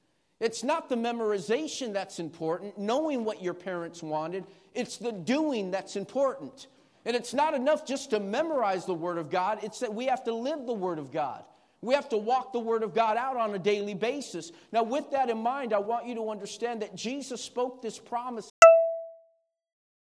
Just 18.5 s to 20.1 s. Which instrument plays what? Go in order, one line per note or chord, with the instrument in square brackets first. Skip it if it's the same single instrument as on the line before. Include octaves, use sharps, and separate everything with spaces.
[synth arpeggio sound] E5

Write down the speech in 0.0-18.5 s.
It's not the memorization that's important, knowing what your parents wanted, it's the doing that's important. And it's not enough just to memorize the Word of God, it's that we have to live the Word of God. We have to walk the Word of God out on a daily basis. Now, with that in mind, I want you to understand that Jesus spoke this promise